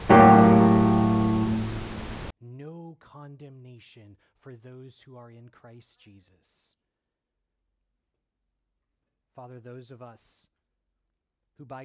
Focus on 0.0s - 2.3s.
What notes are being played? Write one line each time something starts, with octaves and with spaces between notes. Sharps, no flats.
A2 F#3 A#3 G4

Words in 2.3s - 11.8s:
no condemnation for those who are in Christ Jesus. Father, those of us who by